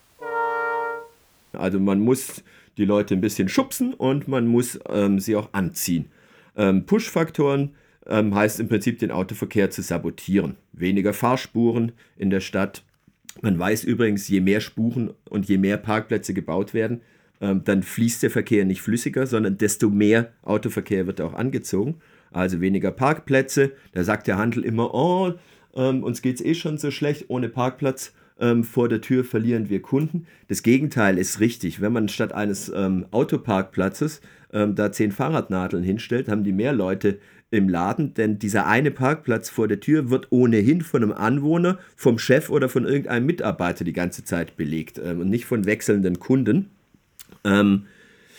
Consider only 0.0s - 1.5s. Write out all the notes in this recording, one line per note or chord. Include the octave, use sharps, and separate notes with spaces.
D3 A#4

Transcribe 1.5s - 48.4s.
Also man muss die Leute ein bisschen schubsen und man muss ähm, sie auch anziehen. Ähm, Push-Faktoren ähm, heißt im Prinzip den Autoverkehr zu sabotieren. Weniger Fahrspuren in der Stadt. Man weiß übrigens, je mehr Spuren und je mehr Parkplätze gebaut werden, ähm, dann fließt der Verkehr nicht flüssiger, sondern desto mehr Autoverkehr wird auch angezogen. Also weniger Parkplätze. Da sagt der Handel immer, oh, ähm, uns geht es eh schon so schlecht ohne Parkplatz ähm, vor der Tür verlieren wir Kunden. Das Gegenteil ist richtig. Wenn man statt eines ähm, Autoparkplatzes ähm, da zehn Fahrradnadeln hinstellt, haben die mehr Leute im Laden, denn dieser eine Parkplatz vor der Tür wird ohnehin von einem Anwohner, vom Chef oder von irgendeinem Mitarbeiter die ganze Zeit belegt ähm, und nicht von wechselnden Kunden. Ähm,